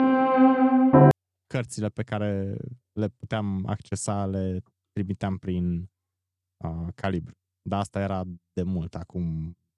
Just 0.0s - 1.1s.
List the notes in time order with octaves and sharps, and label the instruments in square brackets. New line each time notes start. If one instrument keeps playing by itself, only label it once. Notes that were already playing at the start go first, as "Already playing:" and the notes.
Already playing: [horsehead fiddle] C4
[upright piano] D3 G3 C4 E4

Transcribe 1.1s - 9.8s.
cărțile pe care le puteam accesa, le trimiteam prin uh, calibru. Dar asta era de mult, acum